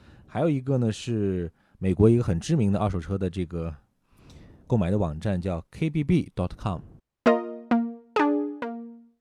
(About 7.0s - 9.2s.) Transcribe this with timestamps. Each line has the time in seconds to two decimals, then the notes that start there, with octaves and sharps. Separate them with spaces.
7.26 A#3 F4 A#4 D#5
7.71 A#3
8.16 D4 G#4
8.62 A#3